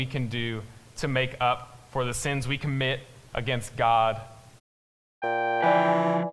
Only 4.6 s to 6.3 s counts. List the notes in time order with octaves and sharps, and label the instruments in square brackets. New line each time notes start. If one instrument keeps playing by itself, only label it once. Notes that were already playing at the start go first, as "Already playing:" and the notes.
[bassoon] A#2 [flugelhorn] G5
[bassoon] E3 [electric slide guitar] F3 B4 [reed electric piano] D5 G#5